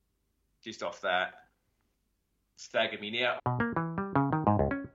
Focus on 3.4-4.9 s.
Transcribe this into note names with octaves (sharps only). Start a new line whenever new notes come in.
B2
A#3
E3
G3
C#3
D#3
G#2
C#2
C#4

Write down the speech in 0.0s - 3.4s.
just off that staggered me now.